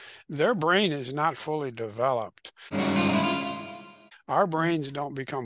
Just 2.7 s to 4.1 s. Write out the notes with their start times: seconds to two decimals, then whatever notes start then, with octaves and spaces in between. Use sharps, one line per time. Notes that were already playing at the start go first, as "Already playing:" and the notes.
Already playing: G2 D#3 G#3 C#4
2.79 F#4
2.96 F4
3.09 D#4
3.13 E4
3.24 F4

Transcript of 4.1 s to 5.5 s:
Our brains don't become